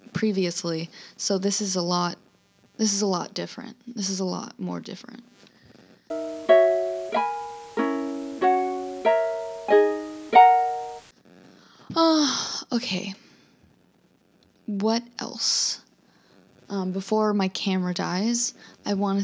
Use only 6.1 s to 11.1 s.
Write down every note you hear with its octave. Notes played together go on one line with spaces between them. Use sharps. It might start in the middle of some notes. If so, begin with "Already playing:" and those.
Already playing: D#4 A#4 E5
F#4 C#5 E5
A#4 E5 G#5 B5
C#4 E4 A#4
C#4 F#4 C#5 F#5
A#4 C#5 E5 A#5
D#4 G#4 D#5 G#5
A#4 D#5 F#5 A#5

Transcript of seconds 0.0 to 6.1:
previously. So this is a lot. This is a lot different. This is a lot more different.